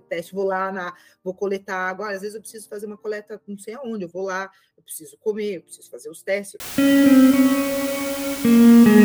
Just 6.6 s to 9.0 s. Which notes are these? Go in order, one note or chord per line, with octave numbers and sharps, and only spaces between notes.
C#4
C4
C#4
A#3
G#3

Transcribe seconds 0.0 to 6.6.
o teste, vou lá na, vou coletar água, às vezes eu preciso fazer uma coleta não sei aonde, eu vou lá, eu preciso comer, eu preciso fazer os testes, eu